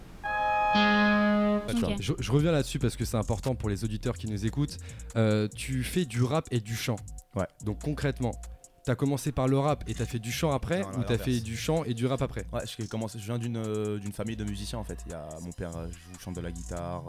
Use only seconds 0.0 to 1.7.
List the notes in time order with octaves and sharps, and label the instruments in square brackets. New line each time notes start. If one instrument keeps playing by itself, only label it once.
[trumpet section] C4 D#5 G#5
[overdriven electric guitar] G#3